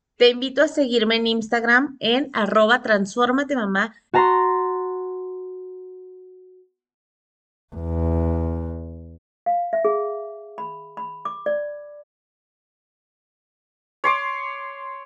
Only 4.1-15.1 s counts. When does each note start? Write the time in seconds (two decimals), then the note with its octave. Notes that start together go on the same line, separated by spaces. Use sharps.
4.14 F#4 A5 A#5 C6
7.75 E2
9.46 F5
9.73 E5
9.85 G#4
10.58 B5
10.97 B5
11.25 D6
11.46 D5
14.04 C#5 C6 D6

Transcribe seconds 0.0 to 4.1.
Te invito a seguirme en Instagram en arroba transfórmate mamá